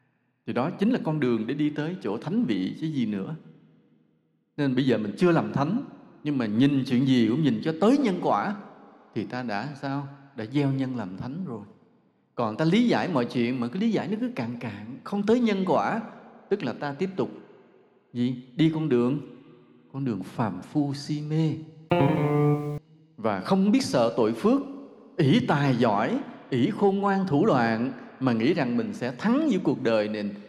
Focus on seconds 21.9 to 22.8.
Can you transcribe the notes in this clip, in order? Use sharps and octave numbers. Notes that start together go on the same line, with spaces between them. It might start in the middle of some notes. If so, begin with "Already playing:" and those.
F3
C#3
D#3
D3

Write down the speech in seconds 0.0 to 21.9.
Thì đó chính là con đường để đi tới chỗ thánh vị chứ gì nữa nên bây giờ mình chưa làm thánh, nhưng mà nhìn chuyện gì cũng nhìn cho tới nhân quả, thì ta đã sao? Đã gieo nhân làm thánh rồi. Còn ta lý giải mọi chuyện, mà cái lý giải nó cứ cạn cạn, không tới nhân quả. Tức là ta tiếp tục gì? Đi con đường con đường phàm phu si mê.